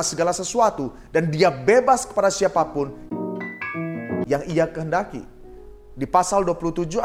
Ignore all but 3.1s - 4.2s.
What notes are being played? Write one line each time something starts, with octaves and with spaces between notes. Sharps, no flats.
A#2 F#3 D#4 G4
B6
D6 G#6 C#7 D7 E7
E3
A#2
B1 F#2 F#3